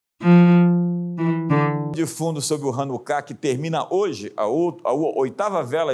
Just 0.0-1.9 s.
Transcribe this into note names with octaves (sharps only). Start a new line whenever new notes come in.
F3
E3
D3